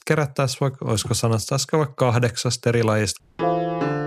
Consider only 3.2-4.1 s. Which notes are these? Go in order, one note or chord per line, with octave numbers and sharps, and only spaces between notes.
E3 F4 A4 C5 F5
D3